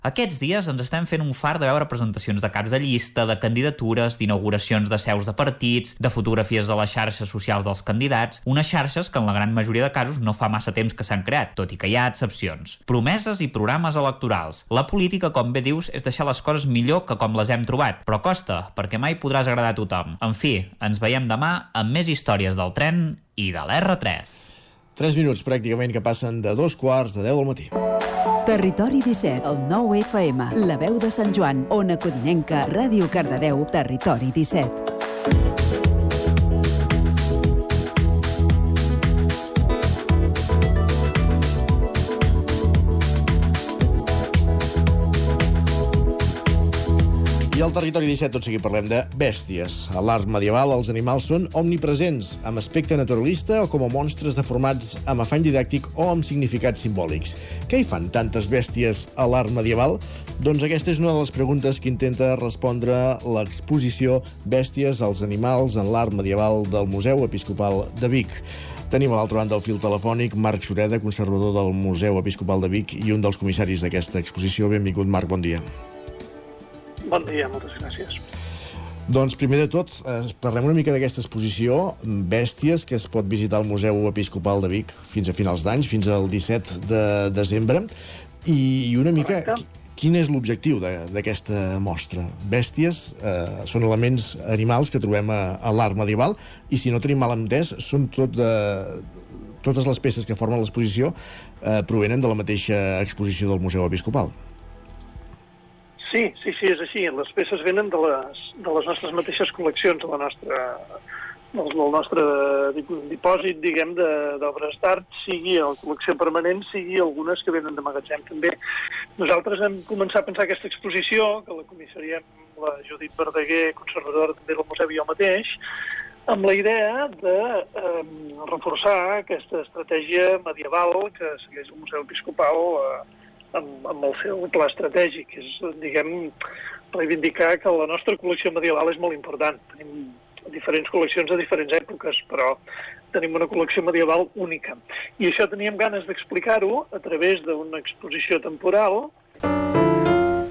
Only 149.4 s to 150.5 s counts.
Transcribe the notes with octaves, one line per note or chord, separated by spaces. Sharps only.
F#2 D4
D3 F3 E4
F#2 F4